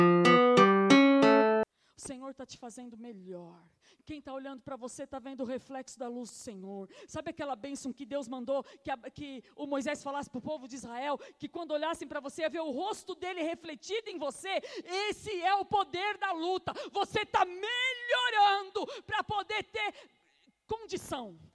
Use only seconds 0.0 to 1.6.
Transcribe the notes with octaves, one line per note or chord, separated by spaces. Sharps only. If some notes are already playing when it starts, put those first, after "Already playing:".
Already playing: F3
B3
G3
C#4
A3